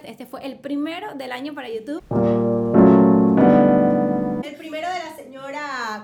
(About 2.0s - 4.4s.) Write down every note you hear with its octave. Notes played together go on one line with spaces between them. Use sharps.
A#2 G3 A#3
A#2 F#3 A3 C#4 F4
D3 G3 B3 D#4